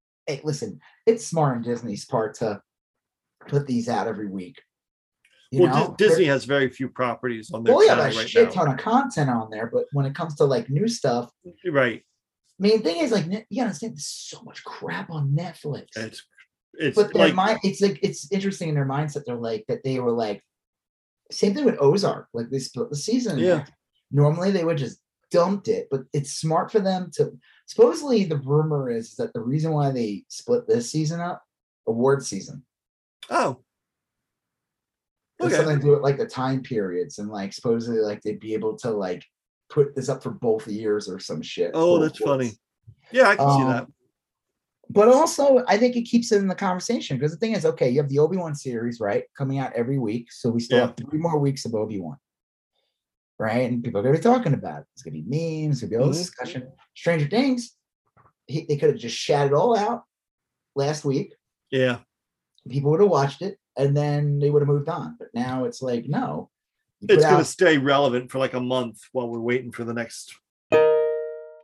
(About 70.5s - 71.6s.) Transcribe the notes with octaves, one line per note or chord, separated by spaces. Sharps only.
A#4 D#5